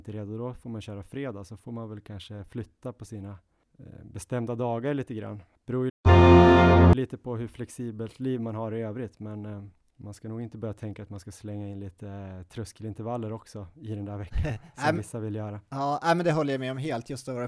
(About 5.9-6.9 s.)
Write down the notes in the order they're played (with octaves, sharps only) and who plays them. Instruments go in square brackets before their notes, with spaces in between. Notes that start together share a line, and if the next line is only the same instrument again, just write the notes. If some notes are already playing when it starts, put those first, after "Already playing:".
[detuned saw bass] F2 [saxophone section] C3 F3 A#3 F4
[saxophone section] A#2 G#3